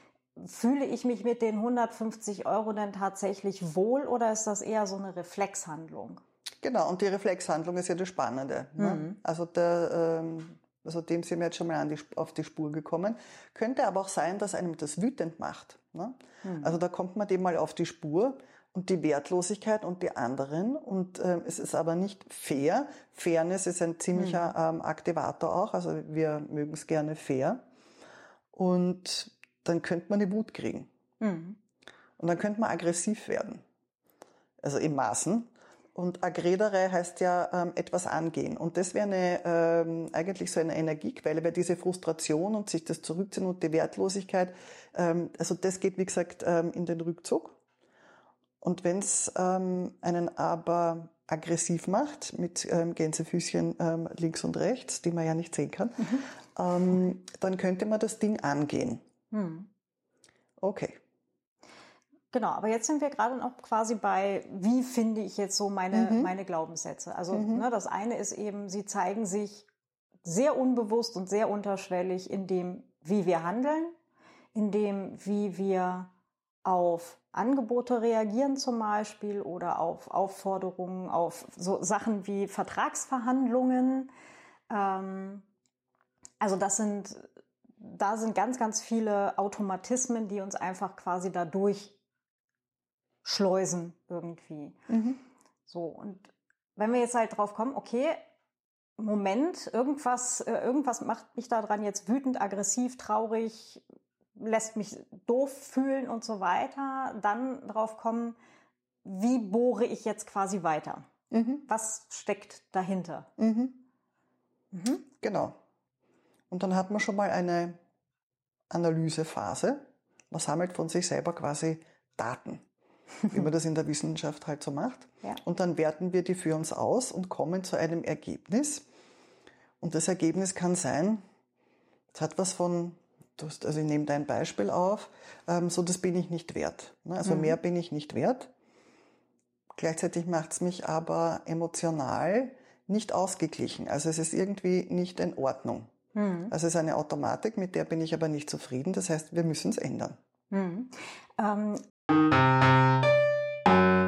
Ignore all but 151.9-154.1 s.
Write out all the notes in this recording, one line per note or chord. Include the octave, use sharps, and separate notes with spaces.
D#3
C3
C3
D5
F#2